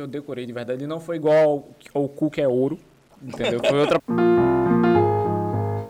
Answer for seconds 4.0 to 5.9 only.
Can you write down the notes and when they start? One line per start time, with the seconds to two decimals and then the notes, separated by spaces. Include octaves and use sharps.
4.08 A#2 F3
4.18 F4
4.37 C2
4.66 A#2 F3
4.83 F4
4.95 G#1 G#4
5.24 G#2 F3
5.53 G#1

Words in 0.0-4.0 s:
eu decorei de verdade. Não foi igual ao, ao cu que é ouro, entendeu? Foi outra